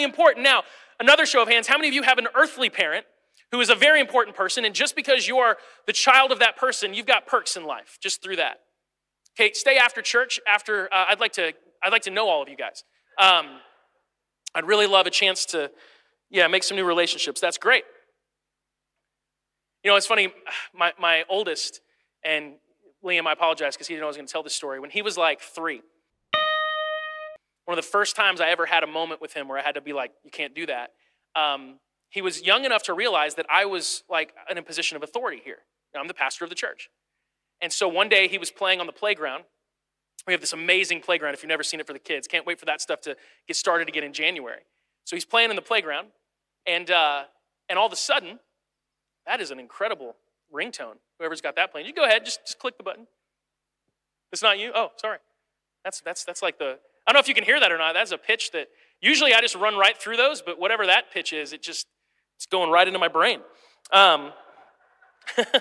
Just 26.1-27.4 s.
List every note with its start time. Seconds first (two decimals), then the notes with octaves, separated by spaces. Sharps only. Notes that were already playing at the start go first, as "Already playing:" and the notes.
26.34 D#5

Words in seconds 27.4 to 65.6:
one of the first times I ever had a moment with him where I had to be like, "You can't do that." Um, he was young enough to realize that I was like in a position of authority here. I'm the pastor of the church. And so one day he was playing on the playground. We have this amazing playground if you've never seen it for the kids. Can't wait for that stuff to get started again in January. So he's playing in the playground, and, uh, and all of a sudden, that is an incredible ringtone. Whoever's got that playing, you go ahead, just, just click the button. It's not you? Oh, sorry. That's, that's, that's like the, I don't know if you can hear that or not. That's a pitch that usually I just run right through those, but whatever that pitch is, it just, it's going right into my brain. Um,